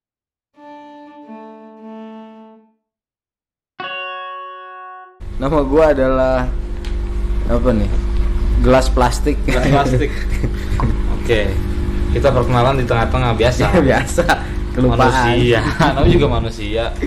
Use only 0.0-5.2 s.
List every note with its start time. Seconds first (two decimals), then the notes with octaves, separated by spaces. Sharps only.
0.57 D4
1.24 A3
1.81 A3
3.80 F#4 C#5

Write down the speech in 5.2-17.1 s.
Nama gua adalah apa nih? Gelas plastik. Gelas plastik. Oke, kita perkenalan di tengah-tengah biasa. Ya, biasa. Kelupaan. Manusia, namanya juga manusia.